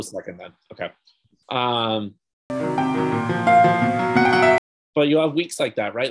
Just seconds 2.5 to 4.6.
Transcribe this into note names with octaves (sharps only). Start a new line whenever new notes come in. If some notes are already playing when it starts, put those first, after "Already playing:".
Already playing: C3 D5
D#3 F#3
C3 G5
D#3 F#3
A#2
F3
A#2 F5
F3
B2
F#3
B2 F#5
G5
F#3 F#5
E5